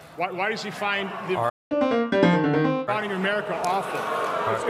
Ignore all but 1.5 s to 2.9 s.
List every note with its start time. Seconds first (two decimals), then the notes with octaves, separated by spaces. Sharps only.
1.71 D4
1.81 C4
1.91 A#3
2.12 G3
2.23 F3
2.33 D#3
2.44 D3
2.53 D#3
2.64 C4